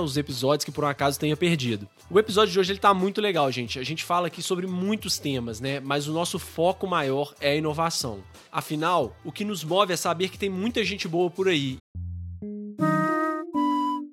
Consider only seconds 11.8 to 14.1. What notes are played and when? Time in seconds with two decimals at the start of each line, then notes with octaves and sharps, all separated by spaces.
11.95 F2
12.42 G#3
12.79 D#3 F#3 D4 D#4
13.07 E4 F4
13.55 B3 D4 B5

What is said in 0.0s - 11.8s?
os episódios que por um acaso tenha perdido. O episódio de hoje ele tá muito legal, gente. A gente fala aqui sobre muitos temas, né, mas o nosso foco maior é a inovação. Afinal, o que nos move é saber que tem muita gente boa por aí,